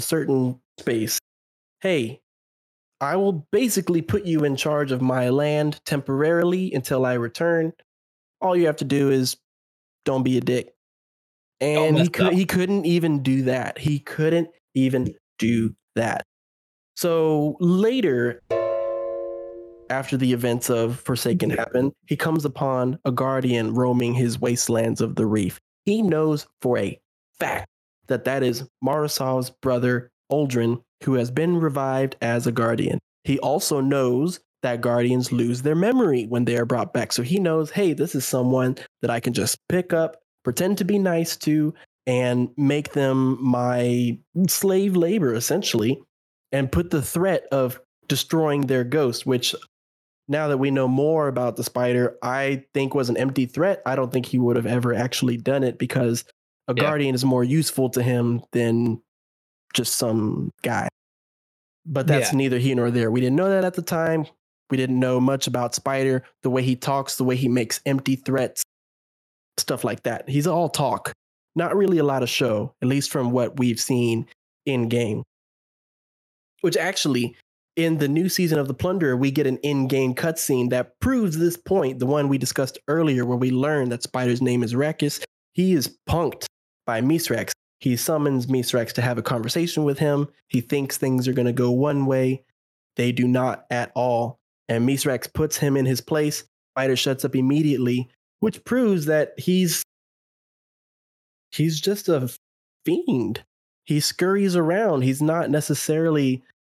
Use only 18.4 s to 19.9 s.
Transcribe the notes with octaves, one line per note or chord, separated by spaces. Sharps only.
F4 A#4 C#5 D5 E5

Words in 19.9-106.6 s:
after the events of Forsaken happen, he comes upon a guardian roaming his wastelands of the reef. He knows for a fact that that is Mara Sov's brother, Uldren, who has been revived as a guardian. He also knows that guardians lose their memory when they are brought back. So he knows, hey, this is someone that I can just pick up, pretend to be nice to, and make them my slave labor, essentially, and put the threat of destroying their ghost, which now that we know more about the spider, I think was an empty threat. I don't think he would have ever actually done it because a Yeah. guardian is more useful to him than just some guy. But that's Yeah. neither here nor there. We didn't know that at the time. We didn't know much about Spider, the way he talks, the way he makes empty threats, stuff like that. He's all talk, not really a lot of show, at least from what we've seen in game. Which actually, in the new season of The Plunderer, we get an in game cutscene that proves this point, the one we discussed earlier, where we learn that Spider's name is Rakis. He is punked by Mithrax. He summons Mithrax to have a conversation with him. He thinks things are going to go one way. They do not at all. And Mithrax puts him in his place. Spider shuts up immediately, which proves that he's he's just a fiend. He scurries around. He's not necessarily